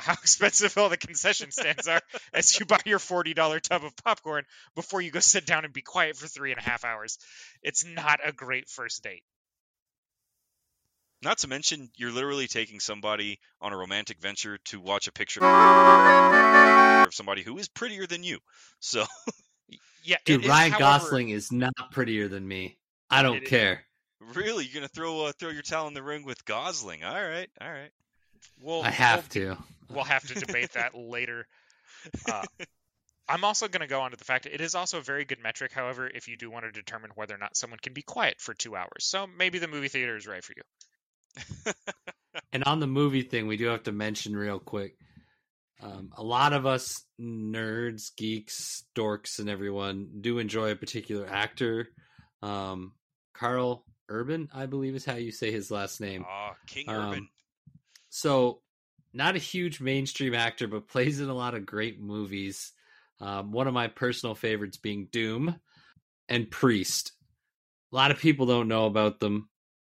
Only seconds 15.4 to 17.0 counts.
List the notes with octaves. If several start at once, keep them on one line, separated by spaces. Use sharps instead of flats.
F#3 C#4 E4 F#4
G4
A4
G4
G4
G4
B4
D5
C#5
A3 C#4 F#4 D5
E5
D5
E5
G5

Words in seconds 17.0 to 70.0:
of somebody who is prettier than you. So, Yeah, it Dude, is, Ryan however- Gosling is not prettier than me. I don't It is- care. really, you're gonna throw uh, throw your towel in the ring with Gosling? All right, all right. We'll, I have we'll, to. We'll have to debate that later. Uh, I'm also going to go on to the fact that it is also a very good metric, however, if you do want to determine whether or not someone can be quiet for two hours. So maybe the movie theater is right for you. And on the movie thing, we do have to mention real quick. Um, a lot of us nerds, geeks, dorks, and everyone do enjoy a particular actor. Um, Karl Urban, I believe, is how you say his last name. Ah, King Um, Urban. So not a huge mainstream actor, but plays in a lot of great movies. Um, one of my personal favorites being Doom and Priest. A lot of people don't know about them.